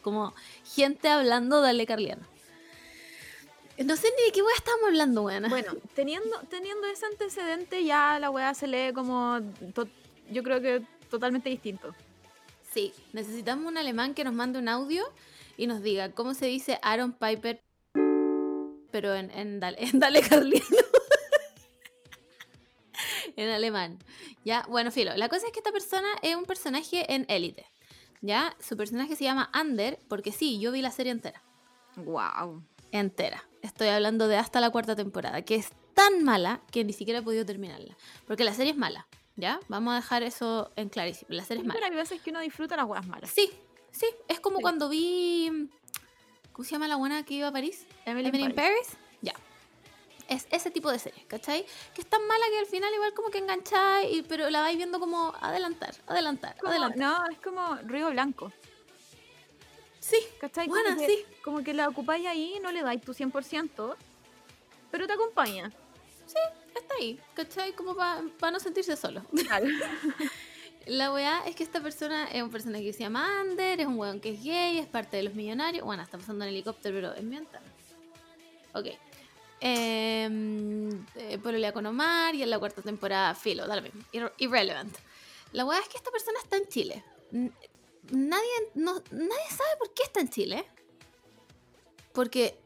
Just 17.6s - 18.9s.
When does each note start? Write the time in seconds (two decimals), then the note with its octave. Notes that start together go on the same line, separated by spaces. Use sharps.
17.95 D4 F#4 A4